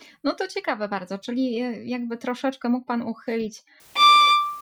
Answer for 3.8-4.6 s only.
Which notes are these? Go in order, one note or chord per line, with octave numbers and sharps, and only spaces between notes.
D6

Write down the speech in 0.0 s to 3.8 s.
No to ciekawe bardzo, czyli jakby troszeczkę mógł Pan uchylić